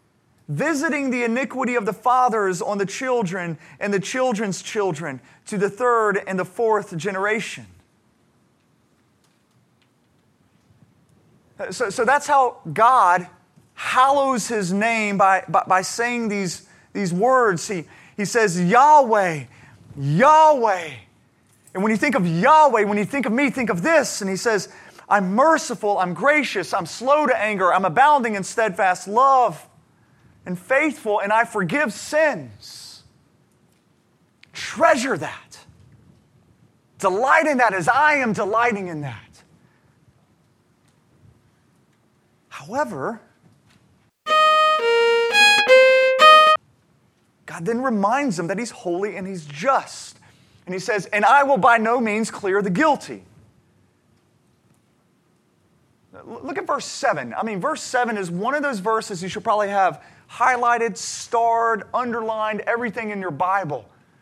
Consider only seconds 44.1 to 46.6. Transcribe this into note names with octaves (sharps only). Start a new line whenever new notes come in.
D#5
A#4
G#5
C5
D#5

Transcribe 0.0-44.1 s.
visiting the iniquity of the fathers on the children and the children's children to the third and the fourth generation. So, so that's how God hallows his name by, by, by saying these, these words. He, he says, Yahweh, Yahweh. And when you think of Yahweh, when you think of me, think of this. And he says, I'm merciful, I'm gracious, I'm slow to anger, I'm abounding in steadfast love and faithful, and I forgive sins. Treasure that. Delight in that as I am delighting in that. However,